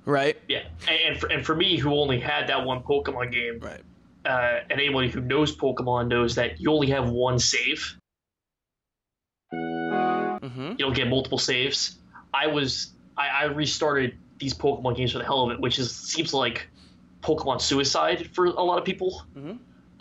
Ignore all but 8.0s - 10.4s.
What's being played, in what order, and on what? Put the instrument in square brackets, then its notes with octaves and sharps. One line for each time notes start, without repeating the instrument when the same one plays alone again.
[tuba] E2 [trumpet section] F#5
[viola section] G#3 [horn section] F#4 G#4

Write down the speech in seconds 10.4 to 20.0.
Mm-hmm. You don't get multiple saves. I was I, I restarted these Pokemon games for the hell of it, which is seems like Pokemon suicide for a lot of people. Mm-hmm.